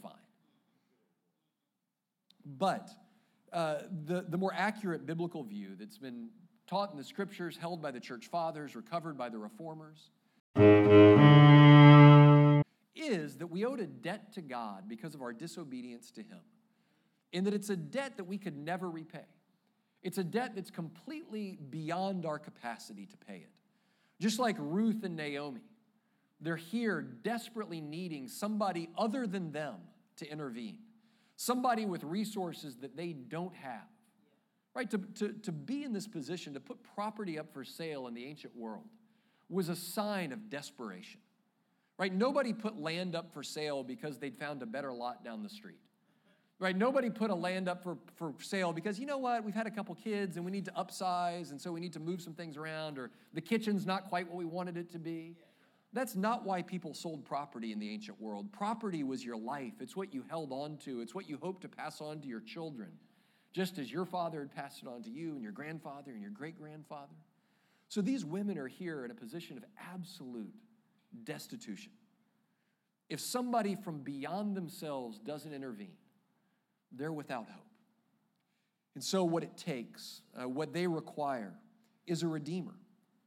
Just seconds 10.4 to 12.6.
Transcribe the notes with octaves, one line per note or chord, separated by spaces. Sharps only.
G#2
G#2
D3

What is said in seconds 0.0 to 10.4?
fine. But uh, the, the more accurate biblical view that's been taught in the scriptures, held by the church fathers, recovered by the reformers,